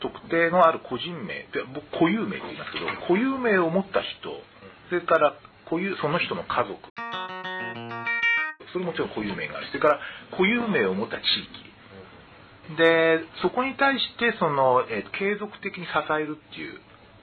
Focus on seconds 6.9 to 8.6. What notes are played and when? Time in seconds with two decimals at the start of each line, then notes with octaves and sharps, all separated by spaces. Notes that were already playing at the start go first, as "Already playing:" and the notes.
6.98 A#3
7.13 F#3
7.29 F#3
7.45 F#3
7.60 A#2
7.76 A#2
7.91 A#3
8.07 A#4
8.23 A#4
8.37 D#4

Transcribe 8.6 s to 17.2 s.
それもちろん固有名がある。それから固有名を持った地域。でそこに対してその、えー継続的に支えるっていう